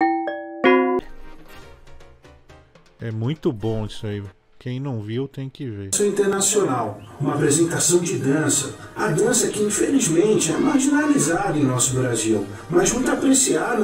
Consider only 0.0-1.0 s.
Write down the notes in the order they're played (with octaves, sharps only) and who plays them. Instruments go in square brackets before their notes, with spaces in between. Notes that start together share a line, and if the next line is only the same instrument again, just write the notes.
[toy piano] E4 G5
D5
[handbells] C4 F#4 [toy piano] C5 B5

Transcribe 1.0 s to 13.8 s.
É muito bom isso aí. Quem não viu tem que ver. Isso é internacional, uma apresentação de dança. A dança que infelizmente é marginalizada em nosso Brasil, mas muito apreciada